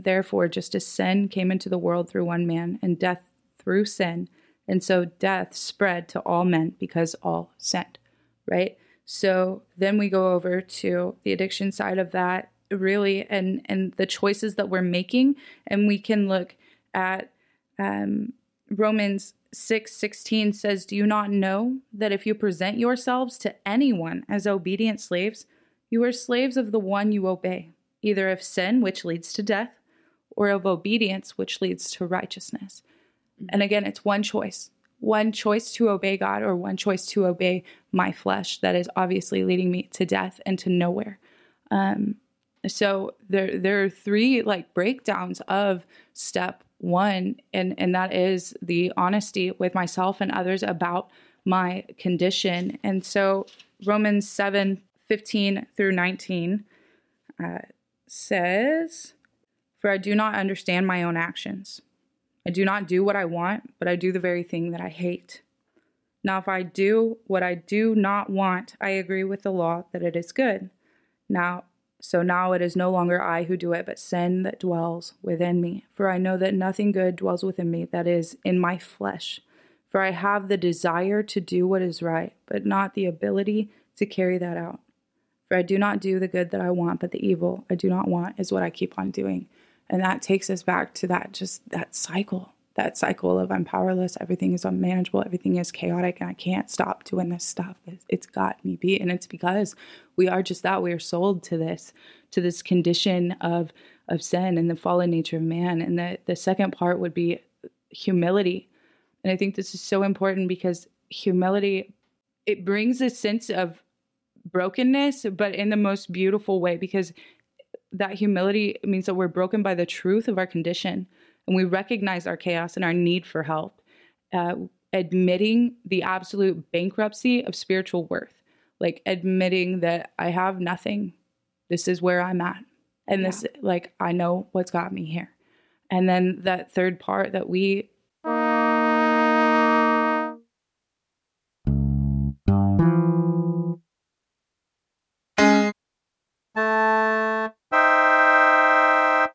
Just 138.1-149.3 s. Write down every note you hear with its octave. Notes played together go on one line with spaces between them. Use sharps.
A#3 D#4
C#2
G2
E3 F3
G#3 C#4
A3 A5
D#4 C5 E5 G5 E6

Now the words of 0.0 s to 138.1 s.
therefore just as sin came into the world through one man and death through sin. And so death spread to all men because all sinned right? So then we go over to the addiction side of that really and and the choices that we're making. And we can look at um, Romans 6 16 says, Do you not know that if you present yourselves to anyone as obedient slaves, you are slaves of the one you obey, either of sin, which leads to death, or of obedience, which leads to righteousness? And again, it's one choice one choice to obey God, or one choice to obey my flesh that is obviously leading me to death and to nowhere. Um, So there there are three like breakdowns of step one, and and that is the honesty with myself and others about my condition. And so Romans 7, 15 through 19 uh, says, For I do not understand my own actions. I do not do what I want, but I do the very thing that I hate. Now, if I do what I do not want, I agree with the law that it is good. Now, so now it is no longer I who do it, but sin that dwells within me. For I know that nothing good dwells within me, that is, in my flesh. For I have the desire to do what is right, but not the ability to carry that out. For I do not do the good that I want, but the evil I do not want is what I keep on doing. And that takes us back to that just that cycle, that cycle of I'm powerless, everything is unmanageable, everything is chaotic, and I can't stop doing this stuff. It's, it's got me beat. And it's because we are just that. We are sold to this, to this condition of of sin and the fallen nature of man. And the, the second part would be humility. And I think this is so important because humility, it brings a sense of brokenness, but in the most beautiful way, because that humility means that we're broken by the truth of our condition and we recognize our chaos and our need for help, uh, admitting the absolute bankruptcy of spiritual worth, like admitting that I have nothing. This is where I'm at. And this, like, I know what's got me here. And then that third part that we